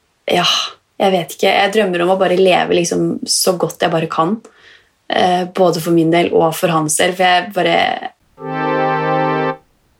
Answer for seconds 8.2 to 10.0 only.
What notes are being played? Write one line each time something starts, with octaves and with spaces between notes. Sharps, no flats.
D#3 C4 G4 A4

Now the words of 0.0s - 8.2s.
ja, jeg vet ikke. Jeg drømmer om å bare leve liksom så godt jeg bare kan. Eh, både for min del og for hans del. For jeg bare